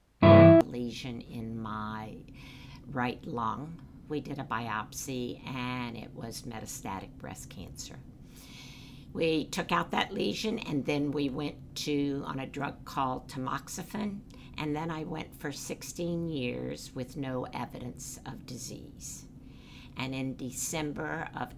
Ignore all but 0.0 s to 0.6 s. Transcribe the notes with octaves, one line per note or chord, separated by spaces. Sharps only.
G2 E3 E4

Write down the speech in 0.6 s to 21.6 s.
lesion in my right lung. We did a biopsy and it was metastatic breast cancer. We took out that lesion and then we went to on a drug called tamoxifen and then I went for 16 years with no evidence of disease. And in December of